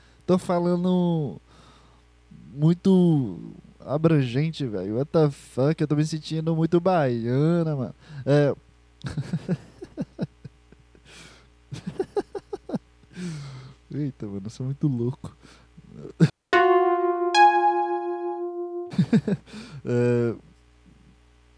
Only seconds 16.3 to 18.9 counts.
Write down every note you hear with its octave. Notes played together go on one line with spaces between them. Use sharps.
F4 F#4
G#5